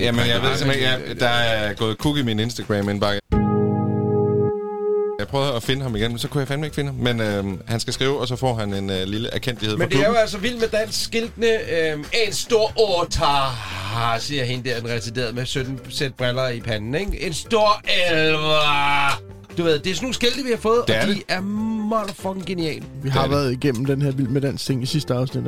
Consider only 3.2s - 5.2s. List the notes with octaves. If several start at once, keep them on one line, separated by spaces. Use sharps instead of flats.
G#2 B2 D#3 G3 G#3 G#4